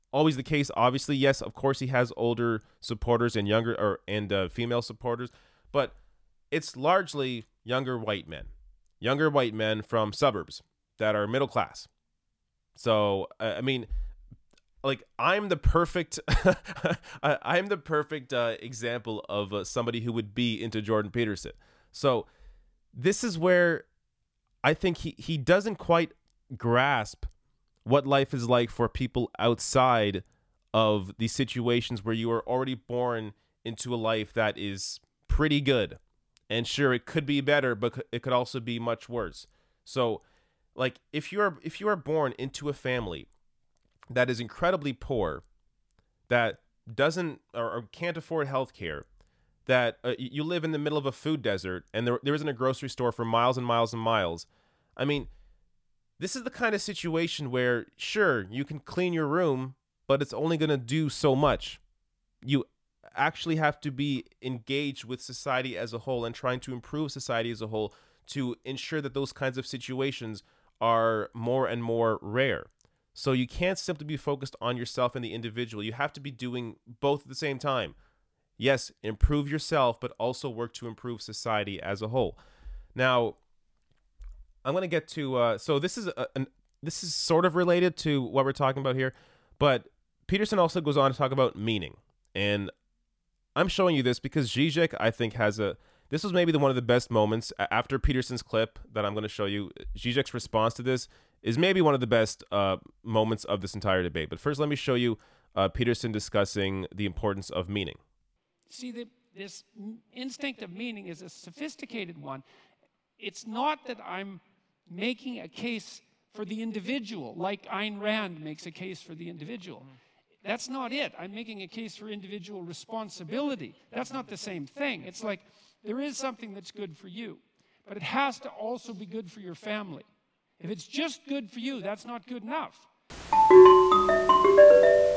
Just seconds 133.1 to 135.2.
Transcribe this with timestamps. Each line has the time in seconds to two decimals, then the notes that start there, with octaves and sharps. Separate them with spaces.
133.33 A5
133.50 F#4
133.65 C6
133.92 D#6
134.09 E5
134.29 C6
134.44 G4
134.58 D5
134.70 B4
134.83 E5